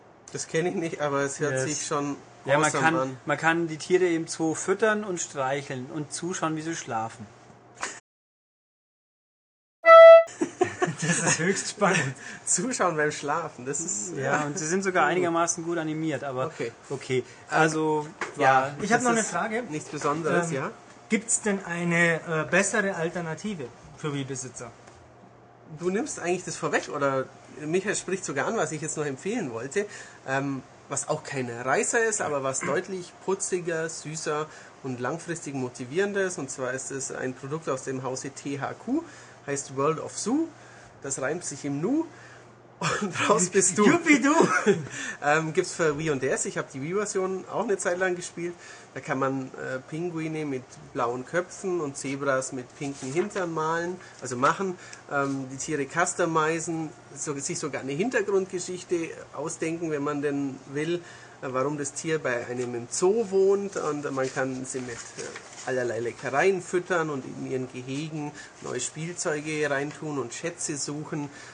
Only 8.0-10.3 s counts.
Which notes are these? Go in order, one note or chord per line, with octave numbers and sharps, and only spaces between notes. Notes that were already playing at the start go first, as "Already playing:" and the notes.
E5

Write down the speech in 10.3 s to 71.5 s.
Das ist höchst spannend. Zuschauen beim Schlafen, das ist... Ja, und sie sind sogar einigermaßen gut animiert, aber Okay. okay. Also, Ja, war, Ich habe noch eine Frage. Nichts Besonderes, Ähm, ja? Gibt es denn eine äh, bessere Alternative für Wii-Besitzer? Du nimmst eigentlich das vorweg, oder Michael spricht sogar an, was ich jetzt noch empfehlen wollte, ähm, was auch kein Reißer ist, aber was deutlich putziger, süßer und langfristig motivierender ist. Und zwar ist es ein Produkt aus dem Hause THQ, heißt World of Zoo. Das reimt sich im Nu. Und raus bist du. Juppie-du! Ähm, gibt's für Wii und DS. Ich habe die Wii-Version auch eine Zeit lang gespielt. Da kann man äh, Pinguine mit blauen Köpfen und Zebras mit pinken Hintern malen, also machen. Ähm, die Tiere customizen, so, sich sogar eine Hintergrundgeschichte ausdenken, wenn man denn will, warum das Tier bei einem im Zoo wohnt. Und äh, man kann sie mit äh, allerlei Leckereien füttern und in ihren Gehegen neue Spielzeuge reintun und Schätze suchen.